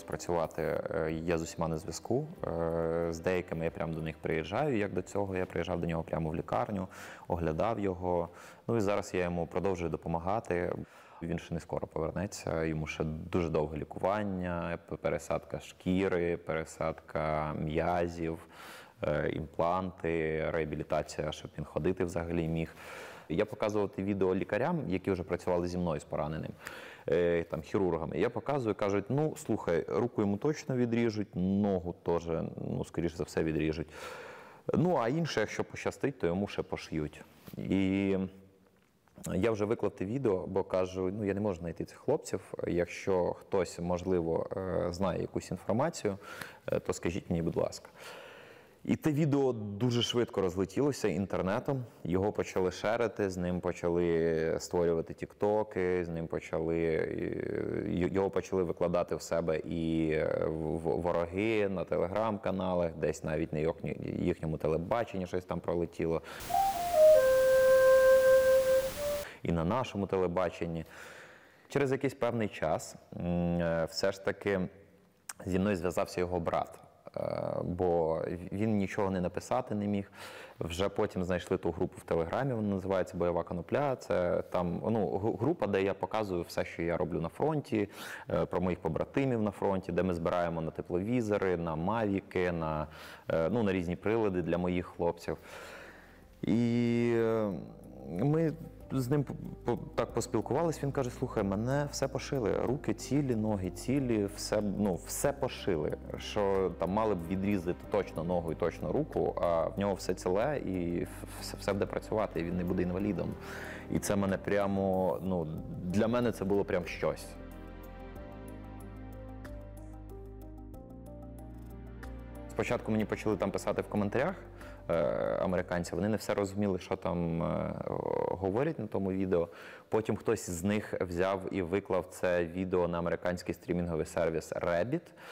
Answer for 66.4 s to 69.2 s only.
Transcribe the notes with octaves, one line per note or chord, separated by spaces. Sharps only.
F5
G5
F5
D#5
C5
D5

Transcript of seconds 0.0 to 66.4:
працювати, е, я з усіма на зв'язку. Е, З деякими я прямо до них приїжджаю. Як до цього, я приїжджав до нього прямо в лікарню, оглядав його. Ну і зараз я йому продовжую допомагати. Він ще не скоро повернеться. Йому ще дуже довге лікування, пересадка шкіри, пересадка м'язів, е, імпланти, реабілітація, щоб він ходити взагалі міг. Я показував відео лікарям, які вже працювали зі мною з пораненим, е, там, хірургами. Я показую, кажуть, ну слухай, руку йому точно відріжуть, ногу теж, ну, скоріш за все, відріжуть. Ну, а інше, якщо пощастить, то йому ще пошиють. І я вже виклав те відео, бо кажу, ну я не можу знайти цих хлопців. Якщо хтось, можливо, е, знає якусь інформацію, е, то скажіть мені, будь ласка. І те відео дуже швидко розлетілося інтернетом. Його почали шерити, з ним почали створювати тіктоки, з ним почали його почали викладати в себе і е, вороги на телеграм-каналах, десь навіть на їхньому телебаченні щось там пролетіло,